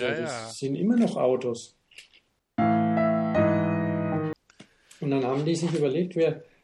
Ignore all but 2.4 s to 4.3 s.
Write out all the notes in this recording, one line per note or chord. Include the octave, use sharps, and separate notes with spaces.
A2 E3 F5
E5
G#2 E3 D#5
D#3